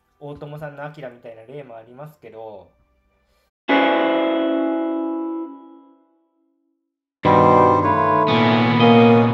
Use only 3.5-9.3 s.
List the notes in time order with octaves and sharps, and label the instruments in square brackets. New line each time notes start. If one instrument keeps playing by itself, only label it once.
[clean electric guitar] C#4 E4 F#4 B4 C5 D5
[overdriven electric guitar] G2 [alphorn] B2 [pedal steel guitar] D#3 [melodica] G3 C5
[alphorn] A3 [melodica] F4 B4 C#5
[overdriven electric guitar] A#2 B3 [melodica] C#4 E4
[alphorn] A#3 [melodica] C#4 [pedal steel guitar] D#5